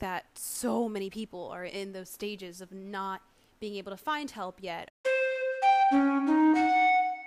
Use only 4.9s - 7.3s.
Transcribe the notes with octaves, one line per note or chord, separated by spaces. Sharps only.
C5
G5
C#4
D#4
F#5